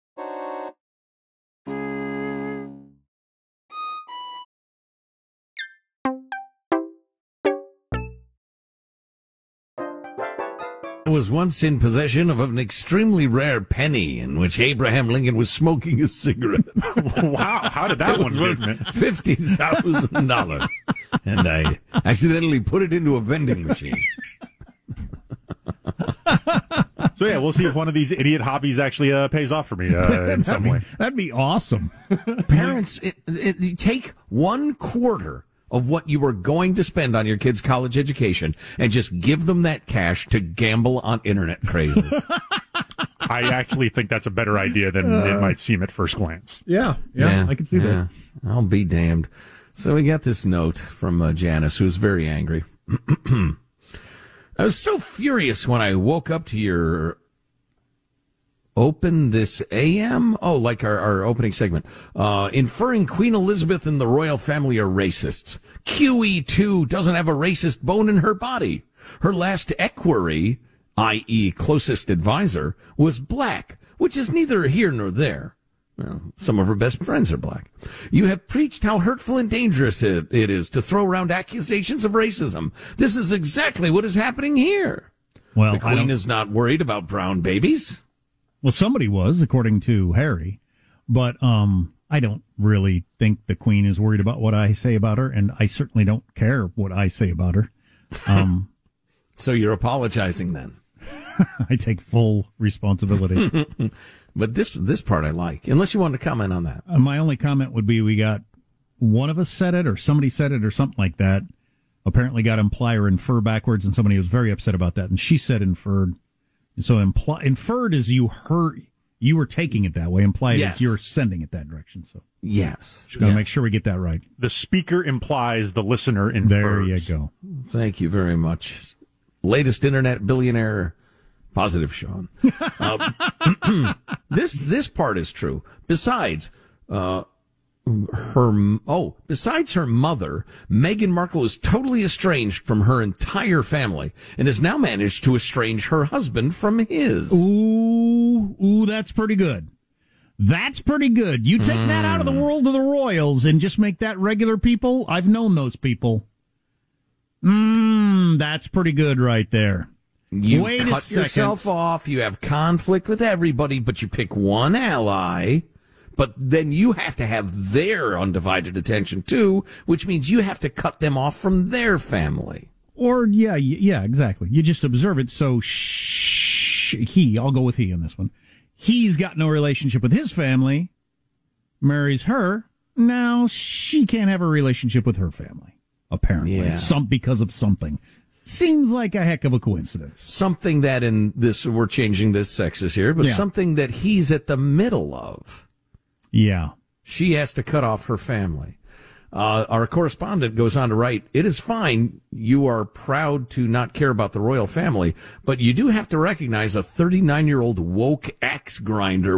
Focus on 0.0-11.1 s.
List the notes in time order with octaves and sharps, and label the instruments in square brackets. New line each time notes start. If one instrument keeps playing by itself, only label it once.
[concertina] D4 D#4 F#4 C5 C#5
[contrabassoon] C#2 [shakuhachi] G#4
[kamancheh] D#6
B5
[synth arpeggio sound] G6 A6 C7
C4
G5
E4 G4 C5
D4 G4 C#5
B1 A4 E7
[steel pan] D4 F4 C5 D#5
G5
G4 A4 C5 D5 E5 F5
E4 G4 B4 C#5 A5
B4 F5 A5 D#6
E4 C#5 D6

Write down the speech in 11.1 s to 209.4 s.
I was once in possession of an extremely rare penny in which Abraham Lincoln was smoking a cigarette. wow, how did that one work? worth fifty thousand dollars, and I accidentally put it into a vending machine. So yeah, we'll see if one of these idiot hobbies actually uh, pays off for me uh, in some way. That'd be awesome. Parents, it, it, take one quarter of what you are going to spend on your kids' college education and just give them that cash to gamble on internet crazes. I actually think that's a better idea than it might seem at first glance. Yeah, yeah, I can see that. I'll be damned. So we got this note from uh, Janice, who's very angry. I was so furious when I woke up to your open this AM. Oh, like our, our opening segment, uh, inferring Queen Elizabeth and the royal family are racists. QE2 doesn't have a racist bone in her body. Her last equerry, i.e. closest advisor, was black, which is neither here nor there. Well, some of her best friends are black. You have preached how hurtful and dangerous it, it is to throw around accusations of racism. This is exactly what is happening here. Well, The queen is not worried about brown babies. Well, somebody was, according to Harry, but um, I don't really think the Queen is worried about what I say about her, and I certainly don't care what I say about her. Um, So you're apologizing then. I take full responsibility. But this this part I like. Unless you want to comment on that. Uh, my only comment would be we got one of us said it, or somebody said it, or something like that. Apparently, got imply or infer backwards, and somebody was very upset about that. And she said inferred. So imply, inferred is you heard you were taking it that way. Implied Yes. is you're sending it that direction. So Yes. just gotta Yeah. make sure we get that right. The speaker implies the listener infers. There you go. Thank you very much. Latest internet billionaire, positive Sean. Uh, this this part is true. Besides, uh, her oh, besides her mother, Meghan Markle is totally estranged from her entire family and has now managed to estrange her husband from his. Ooh, ooh, that's pretty good. That's pretty good. You take that out of the hmm. world of the royals and just make that regular people. I've known those people. Mmm, that's pretty good right there. You Wait cut yourself off. You have conflict with everybody, but you pick one ally. But then you have to have their undivided attention too, which means you have to cut them off from their family. Or yeah, yeah, exactly. You just observe it. So shh, he, I'll go with he on this one. He's got no relationship with his family. Marries her. Now she can't have a relationship with her family. Apparently, Yeah. some because of something. Seems like a heck of a coincidence. Something that in this, we're changing this sexes here, but Yeah. something that he's at the middle of. Yeah. She has to cut off her family. Uh, our correspondent goes on to write, it is fine. You are proud to not care about the royal family, but you do have to recognize a 39 year old woke axe grinder